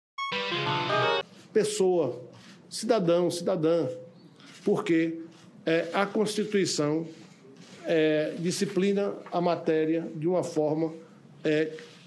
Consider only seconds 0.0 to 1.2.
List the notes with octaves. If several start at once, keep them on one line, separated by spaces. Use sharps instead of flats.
C#6
G3 G4 B4
C#3 F3 G#3 F4
B1 E3 D4 D#6
C3 G4 G#4 D#5
F#4 A#4 C#5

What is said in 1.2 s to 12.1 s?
pessoa, cidadão, cidadã, porque é, a Constituição é, disciplina a matéria de uma forma é,